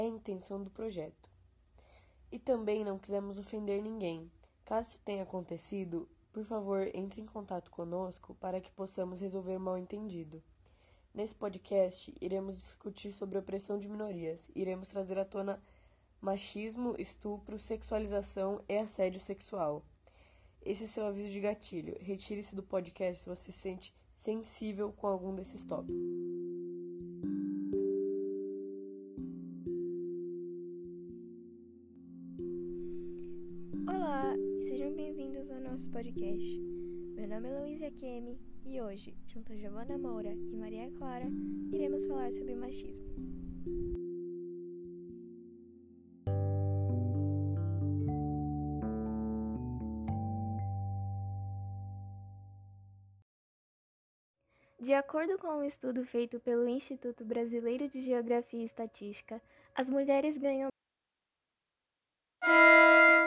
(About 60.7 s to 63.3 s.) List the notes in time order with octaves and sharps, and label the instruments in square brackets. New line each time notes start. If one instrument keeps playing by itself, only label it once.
[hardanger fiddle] E4 D#5 [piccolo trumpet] F5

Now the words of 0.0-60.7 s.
a intenção do projeto. E também não quisemos ofender ninguém. Caso tenha acontecido, por favor, entre em contato conosco para que possamos resolver o mal-entendido. Nesse podcast, iremos discutir sobre opressão de minorias, iremos trazer à tona machismo, estupro, sexualização e assédio sexual. Esse é seu aviso de gatilho. Retire-se do podcast se você se sente sensível com algum desses tópicos. Olá e sejam bem-vindos ao nosso podcast. Meu nome é Luísa Kemi e hoje, junto a Giovana Moura e Maria Clara, iremos falar sobre machismo. De acordo com um estudo feito pelo Instituto Brasileiro de Geografia e Estatística, as mulheres ganham